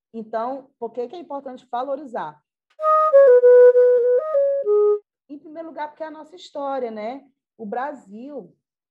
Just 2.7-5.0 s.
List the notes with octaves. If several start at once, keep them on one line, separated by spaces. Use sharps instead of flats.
D#5
C#5
B4
B4
B4
A#4
B4
D#5
C#5
G#4